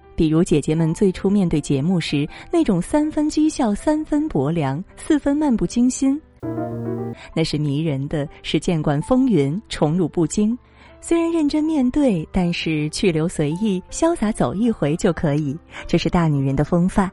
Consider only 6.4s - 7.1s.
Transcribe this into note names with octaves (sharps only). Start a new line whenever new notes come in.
A#2 D4 E4
D#4 F4
A#2
E4 F#4
G4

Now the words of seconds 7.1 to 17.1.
那是迷人的，是见惯风云、宠辱不惊。虽然认真面对，但是去留随意、潇洒走一回就可以，这是大女人的风范。